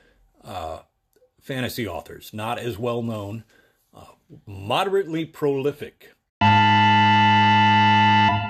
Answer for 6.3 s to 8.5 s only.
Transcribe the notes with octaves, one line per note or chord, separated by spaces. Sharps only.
G#2 F5 A5 B5